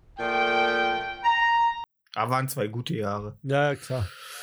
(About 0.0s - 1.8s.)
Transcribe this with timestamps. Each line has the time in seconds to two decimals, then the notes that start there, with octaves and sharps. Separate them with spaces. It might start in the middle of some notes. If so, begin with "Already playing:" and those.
0.19 A#2 F3 A3 G5
1.25 A#5